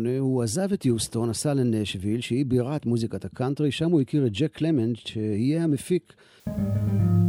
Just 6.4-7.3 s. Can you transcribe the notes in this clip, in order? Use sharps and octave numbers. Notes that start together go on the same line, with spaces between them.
G#3
G#2 G3
G#2 G#3
G3
G#2 F3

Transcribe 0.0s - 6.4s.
הוא עזב את יוסטון, נסע לנשוויל, שהיא בירת מוזיקת הקאנטרי, שם הוא הכיר את ג'ק קלמנט, שיהיה המפיק